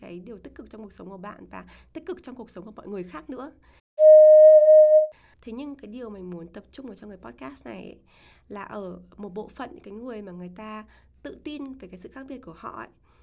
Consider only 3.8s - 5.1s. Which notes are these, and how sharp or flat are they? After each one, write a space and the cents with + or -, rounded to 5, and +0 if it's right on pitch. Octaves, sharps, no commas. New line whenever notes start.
D#5 -15